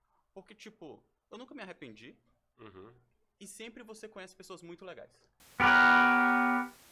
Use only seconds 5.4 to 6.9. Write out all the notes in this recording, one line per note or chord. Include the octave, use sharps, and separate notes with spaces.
B3 G4 A#4 B4 C#5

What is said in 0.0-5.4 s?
Porque, tipo, eu nunca me arrependi. Uhum. E sempre você conhece pessoas muito legais.